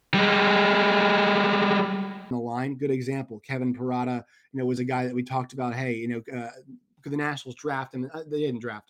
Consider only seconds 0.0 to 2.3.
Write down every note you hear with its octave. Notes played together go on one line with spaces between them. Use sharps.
G3 G#3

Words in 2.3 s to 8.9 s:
the line. Good example, Kevin Parada, you know, was a guy that we talked about. Hey, you know, uh, the Nationals draft him? Uh, they didn't draft